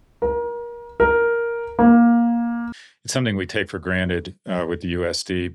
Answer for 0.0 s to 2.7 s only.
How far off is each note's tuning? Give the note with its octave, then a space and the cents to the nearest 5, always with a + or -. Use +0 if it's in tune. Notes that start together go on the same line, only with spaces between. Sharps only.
A#4 +30
A#4 +5
A#3 +15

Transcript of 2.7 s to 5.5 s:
It's something we take for granted uh, with the USD.